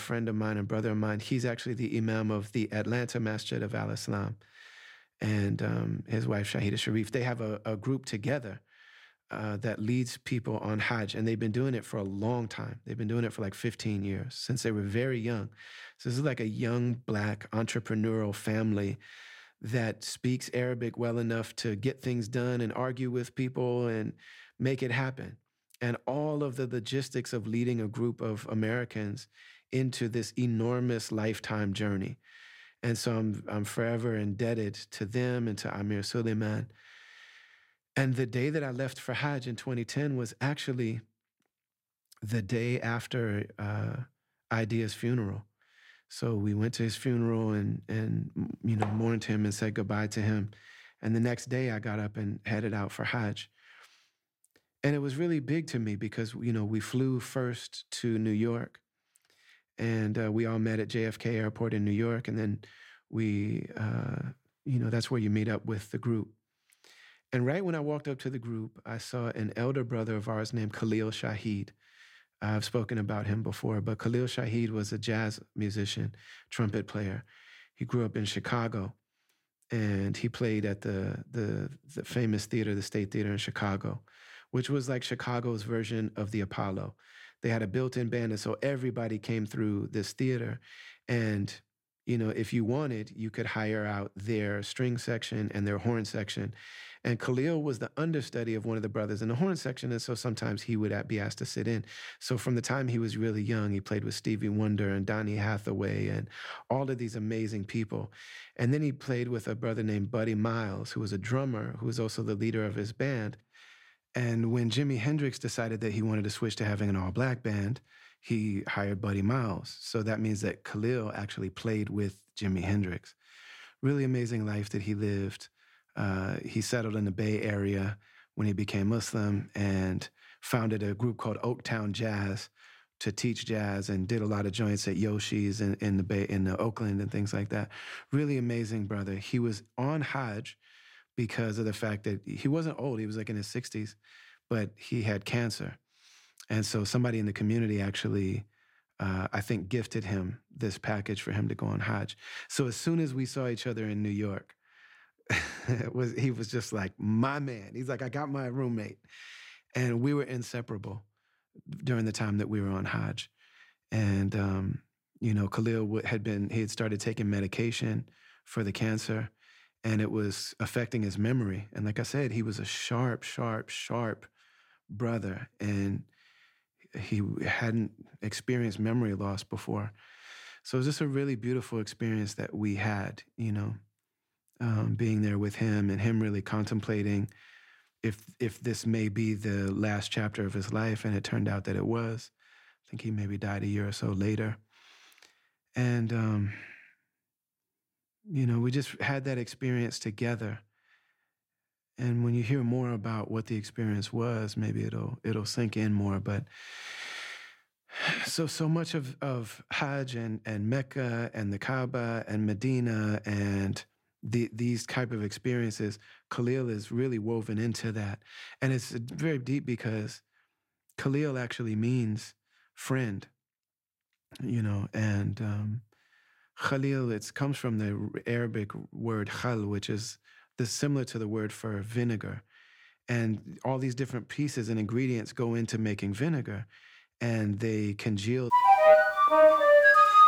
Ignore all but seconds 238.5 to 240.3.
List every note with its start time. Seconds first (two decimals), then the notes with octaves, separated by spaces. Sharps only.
238.51 B5
238.64 G5
238.79 D#5
238.92 F#6
239.11 D6
239.29 D#4
239.47 D6
239.59 D5
239.82 G#6
239.94 D#6
240.06 D#6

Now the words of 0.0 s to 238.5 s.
friend of mine and brother of mine. He's actually the Imam of the Atlanta Masjid of Al Islam and um, his wife Shahida Sharif. They have a, a group together uh, that leads people on Hajj, and they've been doing it for a long time. They've been doing it for like 15 years since they were very young. So this is like a young black entrepreneurial family that speaks Arabic well enough to get things done and argue with people and make it happen. And all of the logistics of leading a group of Americans into this enormous lifetime journey. And so I'm, I'm forever indebted to them and to Amir Suleiman. And the day that I left for Hajj in 2010 was actually the day after uh, Eyedea's funeral. So we went to his funeral and, and, you know, mourned him and said goodbye to him. And the next day I got up and headed out for Hajj. And it was really big to me because, you know, we flew first to New York and uh, we all met at JFK Airport in New York, and then we, uh, you know, that's where you meet up with the group. And right when I walked up to the group, I saw an elder brother of ours named Khalil Shaheed. I've spoken about him before, but Khalil Shaheed was a jazz musician, trumpet player. He grew up in Chicago, and he played at the the, the famous theater, the State Theater in Chicago, which was like Chicago's version of the Apollo. They had a built in band. And so everybody came through this theater. And, you know, if you wanted, you could hire out their string section and their horn section. And Khalil was the understudy of one of the brothers in the horn section. And so sometimes he would be asked to sit in. So from the time he was really young, he played with Stevie Wonder and Donny Hathaway and all of these amazing people. And then he played with a brother named Buddy Miles, who was a drummer, who was also the leader of his band. And when Jimi Hendrix decided that he wanted to switch to having an all black band, he hired Buddy Miles. So that means that Khalil actually played with Jimi Hendrix. Really amazing life that he lived. Uh, he settled in the Bay Area when he became Muslim and founded a group called Oaktown Jazz to teach jazz and did a lot of joints at Yoshi's in, in the Bay in the Oakland and things like that. Really amazing brother. He was on Hajj because of the fact that he wasn't old. He was like in his 60s, but he had cancer. And so somebody in the community actually, uh, I think, gifted him this package for him to go on Hajj. So as soon as we saw each other in New York, was he was just like my man. He's like, I got my roommate, and we were inseparable during the time that we were on Hajj. And um, you know, Khalil had been he had started taking medication for the cancer, and it was affecting his memory. And like I said, he was a sharp, sharp, sharp brother, and he hadn't experienced memory loss before. So it was just a really beautiful experience that we had, you know, um, being there with him and him really contemplating if if this may be the last chapter of his life, and it turned out that it was. I think he maybe died a year or so later, and um, you know, we just had that experience together. And when you hear more about what the experience was, maybe it'll it'll sink in more. But so so much of of Hajj and and Mecca and the Kaaba and Medina and the, these type of experiences, Khalil is really woven into that, and it's very deep because Khalil actually means friend, you know, and um, Khalil it comes from the Arabic word khal, which is similar to the word for vinegar. And all these different pieces and ingredients go into making vinegar, and they congeal